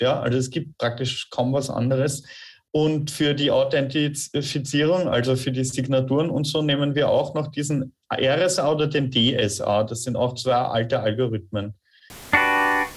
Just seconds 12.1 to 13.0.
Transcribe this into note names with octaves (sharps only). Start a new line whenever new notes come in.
D4 F#4 G4 B4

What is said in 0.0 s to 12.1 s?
Ja, also es gibt praktisch kaum was anderes. Und für die Authentifizierung, also für die Signaturen und so, nehmen wir auch noch diesen RSA oder den DSA. Das sind auch zwei alte Algorithmen.